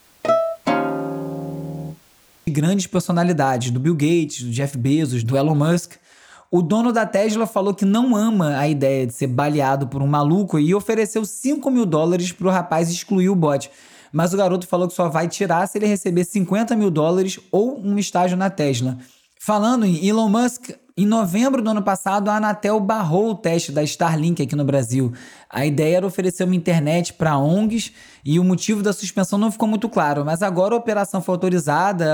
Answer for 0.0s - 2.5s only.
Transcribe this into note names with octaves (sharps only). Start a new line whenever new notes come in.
D#5 E5
D#2 F3 C#4 D#4 F5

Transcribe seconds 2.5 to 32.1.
grandes personalidades, do Bill Gates, do Jeff Bezos, do Elon Musk. O dono da Tesla falou que não ama a ideia de ser baleado por um maluco e ofereceu 5 mil dólares para o rapaz excluir o bot. Mas o garoto falou que só vai tirar se ele receber 50 mil dólares ou um estágio na Tesla. Falando em Elon Musk, em novembro do ano passado, a Anatel barrou o teste da Starlink aqui no Brasil. A ideia era oferecer uma internet para ONGs e o motivo da suspensão não ficou muito claro, mas agora a operação foi autorizada